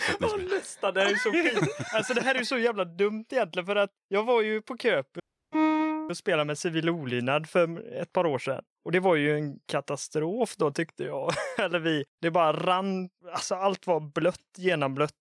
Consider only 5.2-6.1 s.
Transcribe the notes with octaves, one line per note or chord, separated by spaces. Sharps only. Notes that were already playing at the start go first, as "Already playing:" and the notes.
D#4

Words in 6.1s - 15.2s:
och spelade med civil olydnad för ett par år sedan. Och det var ju en katastrof då tyckte jag. Eller vi. Det bara rann. Alltså allt var blött, genomblött.